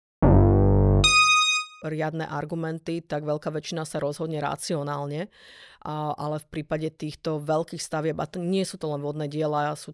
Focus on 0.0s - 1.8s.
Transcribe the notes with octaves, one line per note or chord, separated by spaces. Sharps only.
G1
D#6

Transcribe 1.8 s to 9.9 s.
riadne argumenty, tak veľká väčšina sa rozhodne racionálne, ale v prípade týchto veľkých stavieb, a to nie sú to len vodné diela, sú